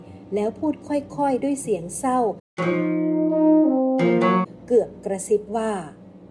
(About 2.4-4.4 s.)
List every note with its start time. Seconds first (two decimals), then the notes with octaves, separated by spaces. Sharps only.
2.58 F#3
2.62 F3 D#4
3.30 D#4
3.65 C4
3.99 F3 A#3
4.21 F#3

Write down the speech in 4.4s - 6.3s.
เกือบกระซิบว่า